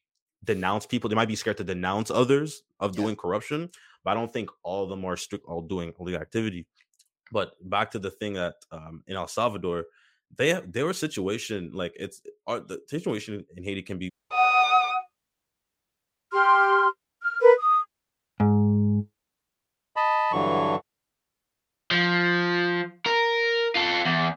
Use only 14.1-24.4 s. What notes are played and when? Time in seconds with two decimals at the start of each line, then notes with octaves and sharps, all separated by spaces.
14.33 F#5 D#6
16.32 G4 C6 F6
17.22 F6
17.41 A#4 B4
17.58 D#6
18.40 G#2
19.96 D#5 A5 B5
20.32 G2 D3 E3 F#3 C#6
21.91 F3
23.06 A#4
23.76 F4 A4
24.06 E2